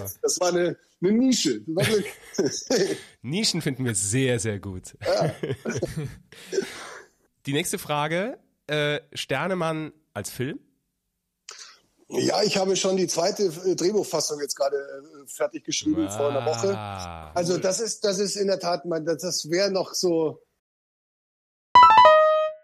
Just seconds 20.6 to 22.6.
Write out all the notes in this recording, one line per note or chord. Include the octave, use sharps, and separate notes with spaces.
B5
E6
A5
B5
D#5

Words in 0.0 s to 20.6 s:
besetzt. Das war eine, eine Nische. Das war Nischen finden wir sehr, sehr gut. Ja. die nächste Frage, äh, Sternemann als Film? Ja, ich habe schon die zweite äh, Drehbuchfassung jetzt gerade äh, fertig geschrieben ah, vor einer Woche. Also das ist, das ist in der Tat, das, das wäre noch so.